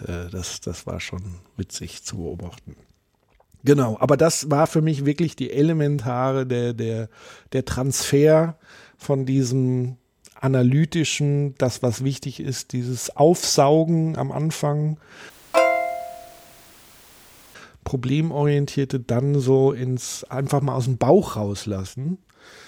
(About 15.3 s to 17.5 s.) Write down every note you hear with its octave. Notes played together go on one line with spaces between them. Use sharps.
E4 C5 F5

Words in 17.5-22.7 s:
problemorientierte, dann so ins einfach mal aus dem Bauch rauslassen.